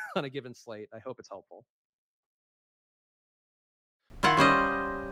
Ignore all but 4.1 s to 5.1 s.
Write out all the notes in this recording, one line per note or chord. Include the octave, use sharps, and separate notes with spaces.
D#3 E4 F4 F#5
G3 C#4 C5 D#5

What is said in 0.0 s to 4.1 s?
on a given slate. I hope it's helpful.